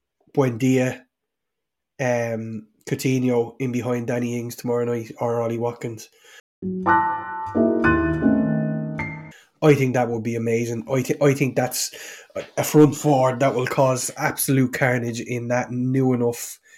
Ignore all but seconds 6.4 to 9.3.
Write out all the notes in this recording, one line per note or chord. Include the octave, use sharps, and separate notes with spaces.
F#3
A5 C6 D6 E6 F#6 A#6
A#3 D#4 E4 F#4 G#4 E5
D#2 E4 C6 F#6 A6 D#7
D#3 A3 C4 C#4 D#4
C7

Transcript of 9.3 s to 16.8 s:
I think that would be amazing. I think I think that's a front four that will cause absolute carnage in that new enough